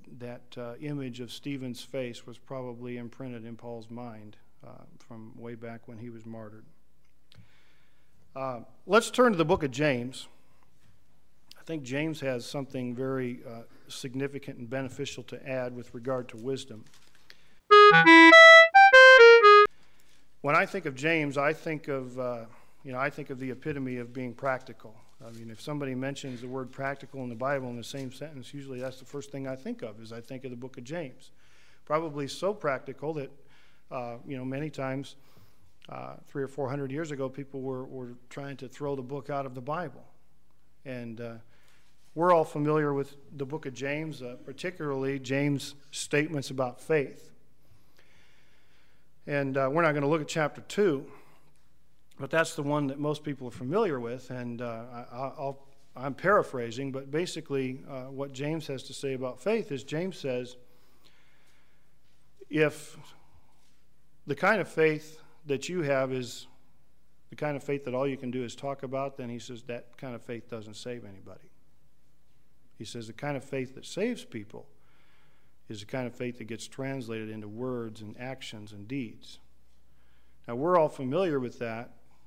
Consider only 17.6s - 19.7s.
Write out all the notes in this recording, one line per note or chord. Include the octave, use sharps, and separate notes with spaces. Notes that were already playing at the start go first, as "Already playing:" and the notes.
G#4
E3
E4
E5
G5
C5
A#4
G#4